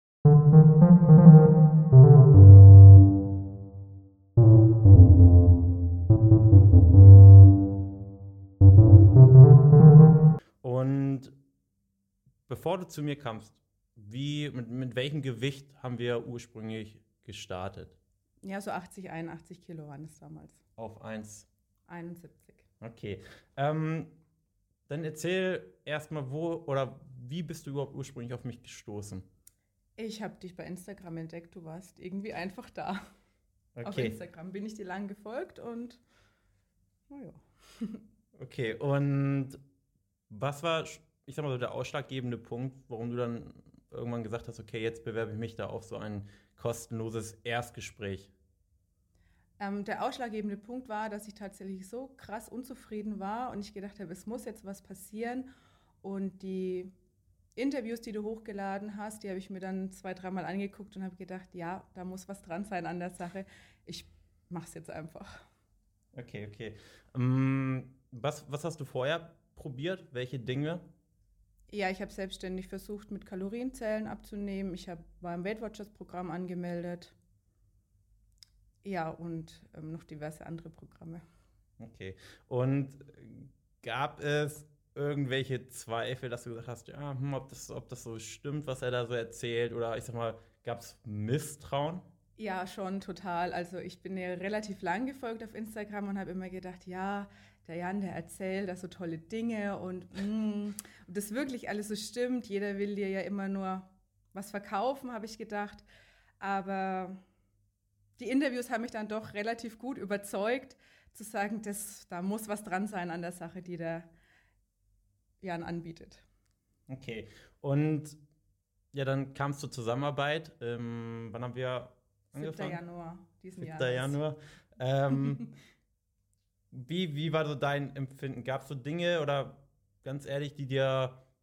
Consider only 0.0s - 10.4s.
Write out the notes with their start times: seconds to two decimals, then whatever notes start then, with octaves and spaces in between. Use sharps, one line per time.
0.25 D3
0.53 D#3
0.81 F3
1.08 D#3
1.18 F3
1.26 D#3
1.92 C3
2.03 D3
2.16 C3
2.34 G2
4.37 A#2
4.43 A2
4.85 G2
4.96 F2
5.19 F2
6.10 A2
6.31 A2
6.52 G2
6.73 F2
6.93 G2
8.61 G2
8.78 A2
8.88 G2
9.16 C3
9.34 C3
9.44 D3
9.72 D3
9.80 D#3
9.89 D3
9.99 D#3